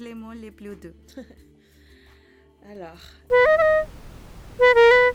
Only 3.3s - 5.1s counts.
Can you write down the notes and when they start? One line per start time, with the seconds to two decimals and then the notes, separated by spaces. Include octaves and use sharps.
3.31 B4
3.46 D#5
3.58 E5
3.62 D#5
4.60 B4
4.75 A#4
4.91 B4